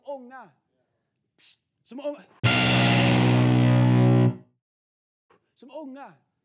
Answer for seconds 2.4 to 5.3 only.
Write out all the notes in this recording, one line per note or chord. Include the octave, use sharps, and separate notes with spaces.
B1 F5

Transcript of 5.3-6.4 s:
som ånga.